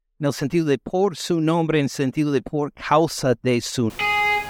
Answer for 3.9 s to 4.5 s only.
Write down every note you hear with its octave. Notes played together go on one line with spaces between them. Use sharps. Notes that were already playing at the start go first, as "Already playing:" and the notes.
G#4